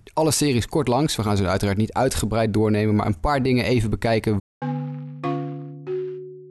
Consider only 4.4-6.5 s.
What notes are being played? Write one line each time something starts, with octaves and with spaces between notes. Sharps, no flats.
D3 B3 G#5
D3 C#4 F4 F5 C#6
F#4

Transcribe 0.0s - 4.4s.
alle series kort langs. We gaan ze uiteraard niet uitgebreid doornemen, maar een paar dingen even bekijken.